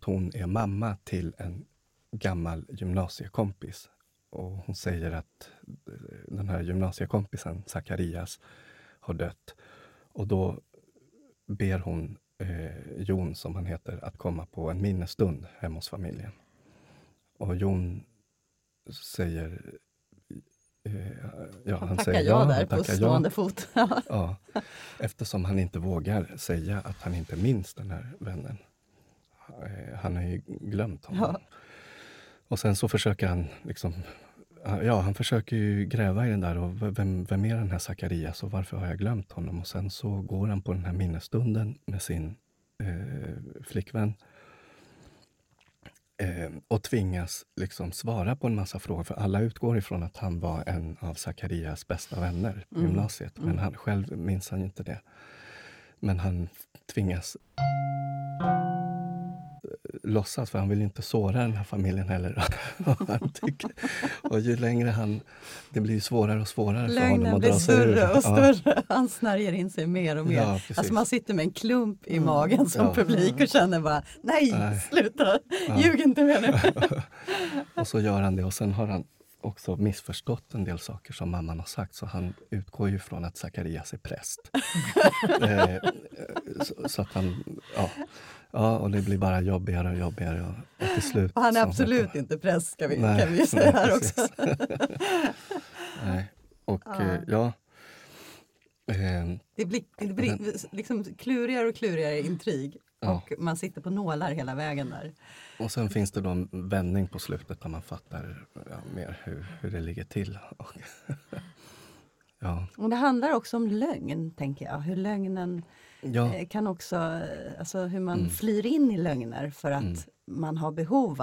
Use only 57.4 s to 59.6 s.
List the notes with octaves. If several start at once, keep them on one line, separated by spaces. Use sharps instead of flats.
C#3 F5
D#3 F3 F#5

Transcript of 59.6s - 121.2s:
eh, låtsas, för han vill inte såra den här familjen heller. Han tycker, och ju längre han... Det blir svårare och svårare för honom Lögnen att blir dra sig ur. större och Ja. större. Han snärjer in sig mer och mer. Ja, precis. alltså man sitter med en klump i magen som Ja. publik och känner bara nej, Nej. sluta, Ja. ljug inte mer nu. Och så gör han det och sen har han också missförstått en del saker som mamman har sagt så han utgår ju från att Zacharias är präst. eh, så, så att han... Ja, ja, och det blir bara jobbigare och jobbigare. Och, och till slut... Och han är absolut inte präst ska vi, Nej, kan vi säga nej, här också. Nej. Och Ja. eh, ja... Eh, Det blir, det blir liksom klurigare och klurigare intrig. Ja. Och man sitter på nålar hela vägen där. och sen finns det då en vändning på slutet där man fattar ja, mer hur, hur det ligger till. Och, ja, Och det handlar också om lögn, tänker jag. Hur lögnen ja, eh, kan också, eh, alltså hur man Mm. flyr in i lögner för att Mm. man har behov